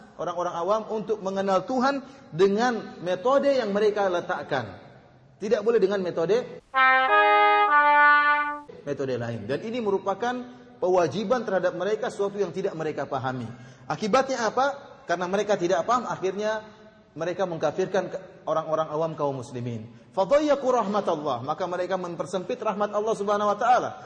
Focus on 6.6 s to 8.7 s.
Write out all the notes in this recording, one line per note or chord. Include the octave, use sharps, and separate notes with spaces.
C4
D#4 G#4
D4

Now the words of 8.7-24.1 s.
metode lain. Dan ini merupakan kewajiban terhadap mereka sesuatu yang tidak mereka pahami. Akibatnya apa? Karena mereka tidak paham, akhirnya mereka mengkafirkan orang-orang awam kaum muslimin. Fadayyaku rahmatullah, maka mereka mempersempit rahmat Allah Subhanahu wa taala